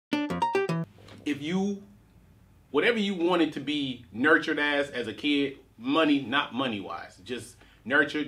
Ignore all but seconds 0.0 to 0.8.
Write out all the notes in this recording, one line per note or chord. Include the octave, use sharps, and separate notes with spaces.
D4
F2
A#5
G4
E3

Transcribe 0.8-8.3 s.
if you, whatever you wanted to be nurtured as as a kid, money, not money wise, just nurtured.